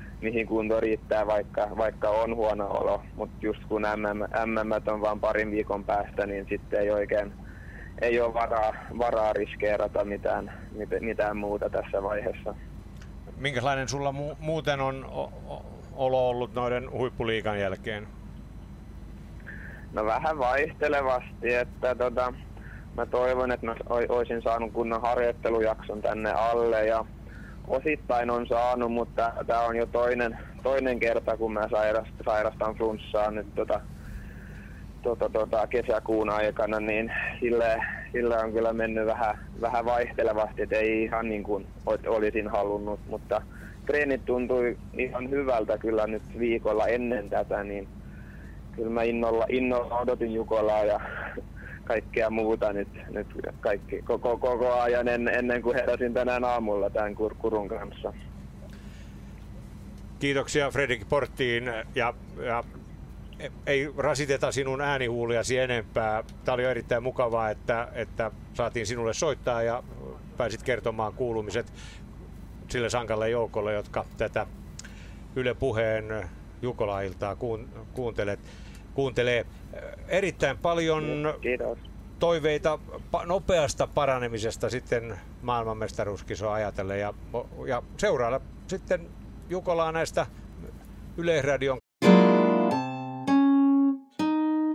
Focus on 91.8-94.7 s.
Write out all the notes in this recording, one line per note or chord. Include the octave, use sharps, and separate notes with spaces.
F#3 G#3 A#3 D4 E4 F4
C3 A5
C#4
D#4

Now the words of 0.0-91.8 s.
mihin kunto riittää, vaikka, vaikka on huono olo. Mutta just kun MM, MM on vain parin viikon päästä, niin sitten ei oikein ei ole varaa, varaa riskeerata mitään, mitään muuta tässä vaiheessa. Minkälainen sulla mu- muuten on olo ollut noiden huippuliikan jälkeen? No vähän vaihtelevasti, että tota, mä toivon, että mä olisin saanut kunnon harjoittelujakson tänne alle ja osittain on saanut, mutta tämä on jo toinen, toinen kerta, kun mä sairastan, flunssaa nyt tota, tota, tota, kesäkuun aikana, niin sille, sille on kyllä mennyt vähän, vähän vaihtelevasti, että ei ihan niin kuin olisin halunnut, mutta treenit tuntui ihan hyvältä kyllä nyt viikolla ennen tätä, niin kyllä mä innolla, innolla odotin Jukolaa ja kaikkea muuta nyt, nyt kaikki, koko, koko ajan en, ennen kuin heräsin tänään aamulla tämän kur, kurun kanssa. Kiitoksia Fredrik Porttiin ja, ja ei rasiteta sinun äänihuuliasi enempää. Tämä oli erittäin mukavaa, että, että saatiin sinulle soittaa ja pääsit kertomaan kuulumiset sille sankalle joukolle, jotka tätä Yle Puheen Jukola-iltaa kuuntelet, kuuntelee. Erittäin paljon Kiitos. toiveita nopeasta paranemisesta sitten maailmanmestaruuskisoa ajatellen ja, ja seurailla sitten Jukolaa näistä Yleisradion